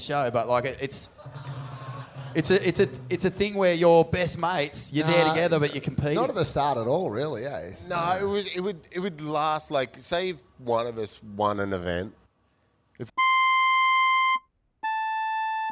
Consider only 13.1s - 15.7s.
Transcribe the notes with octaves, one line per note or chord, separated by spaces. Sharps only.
C6
A5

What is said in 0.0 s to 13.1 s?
show, but like it, it's. It's a, it's a, it's a thing where you're best mates. You're there Nah, together, but you compete. Not at the start at all, really, eh? No, it was it would it would last like say if one of us won an event. If